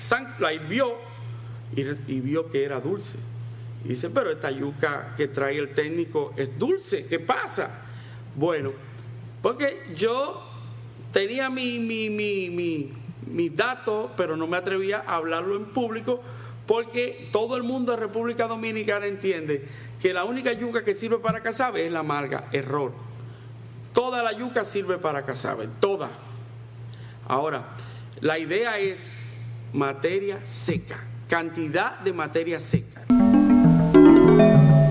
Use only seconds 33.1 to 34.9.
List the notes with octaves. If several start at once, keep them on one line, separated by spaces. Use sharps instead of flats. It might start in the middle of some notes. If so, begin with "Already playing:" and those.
Already playing: B3
G#3
D4
B3
E3
E3
D4 F#4
B3 E4
F#4
E3 G#4
G#3 E5
D3
D3